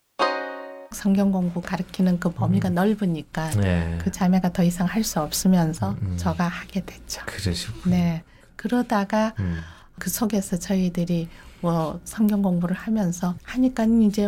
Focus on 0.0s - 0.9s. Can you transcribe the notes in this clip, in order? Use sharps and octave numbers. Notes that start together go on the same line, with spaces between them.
C#4 D#4 F#4 C5 D#5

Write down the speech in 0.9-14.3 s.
성경 공부 가르치는 그 범위가 음. 넓으니까 네. 그 자매가 더 이상 할수 없으면서 음, 음. 저가 하게 됐죠. 그러시고 네. 그러다가 음. 그 속에서 저희들이 뭐 성경 공부를 하면서 하니까 이제